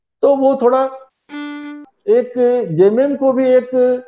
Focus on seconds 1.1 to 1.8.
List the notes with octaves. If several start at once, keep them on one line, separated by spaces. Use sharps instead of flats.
D4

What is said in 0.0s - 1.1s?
तो वो थोड़ा